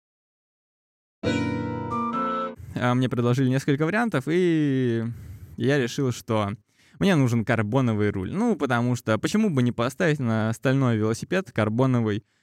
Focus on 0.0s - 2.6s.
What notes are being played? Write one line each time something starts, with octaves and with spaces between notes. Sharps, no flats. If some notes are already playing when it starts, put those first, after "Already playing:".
F#2 A#2 D3 E4 A#4 B4
A#3 D6
F2 E6